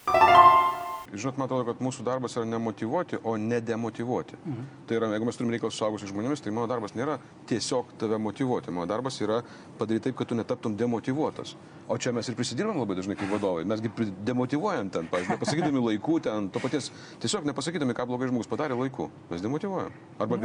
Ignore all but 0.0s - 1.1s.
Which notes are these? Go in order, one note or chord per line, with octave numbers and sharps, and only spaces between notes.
D6
E5
A5
F5
C6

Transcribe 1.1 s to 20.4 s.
Žinot, man atrodo, kad mūsų darbas yra nemotivuoti, o nedemotivuoti motivuoti. Mhm. Tai yra, jeigu mes turime reikalą su suaugusiais žmonėmis, tai mano darbas nėra tiesiog tave motivuoti. Mano darbas yra padaryti taip, kad tu netaptum demotivuotas. O čia mes ir prisidirbam labai dažnai kaip vadovai. Mesgi demotivuojam ten, pavyzdžiui, nepasakydami laikų ten, to paties, tiesiog nepasakydami, ką blogai žmogus padarė laiku. Mes demotivuojam. Arba mhm.